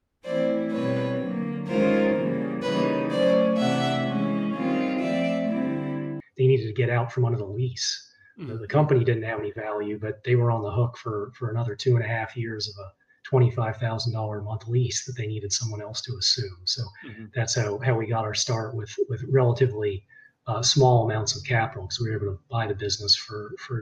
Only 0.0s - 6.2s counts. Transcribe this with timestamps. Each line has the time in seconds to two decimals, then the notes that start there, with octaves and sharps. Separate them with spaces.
0.23 E3 A3 C4 E4 C5 D5
0.71 B2 G3 C4 B4 C#5
1.19 D3 F#3 A#3
1.67 D#3 G#3 C#4 F4 A#4 C5
2.14 C#3 E3 G3 A#3
2.62 C#3 E3 G3 A#3 D#4 B4 C#5
3.09 F#3 A3 C#4 C5 D5
3.56 C3 E3 A3 D4 E5 F#5
4.04 E3 G#3 C#4
4.53 D#3 G3 C4 F4
5.00 F3 A3 C4 D5 E5
5.47 D3 G3 C4 E4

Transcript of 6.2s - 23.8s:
they needed to get out from under the lease. Mm-hmm. The, the, company didn't have any value, but they were on the hook for for another two and a half years of a twenty-five thousand dollar a month lease that they needed someone else to assume. So mm-hmm. that's how how we got our start with with relatively uh, small amounts of capital because we were able to buy the business for for